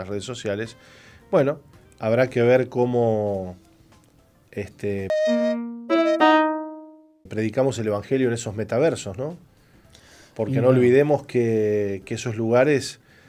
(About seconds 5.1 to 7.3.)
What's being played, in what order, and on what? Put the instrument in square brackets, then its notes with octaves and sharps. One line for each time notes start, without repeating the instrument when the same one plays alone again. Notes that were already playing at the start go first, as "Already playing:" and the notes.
Already playing: [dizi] D#5
[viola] A#3
[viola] E4 [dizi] C#5
[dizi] E5
D#5
[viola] D#4 [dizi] F#5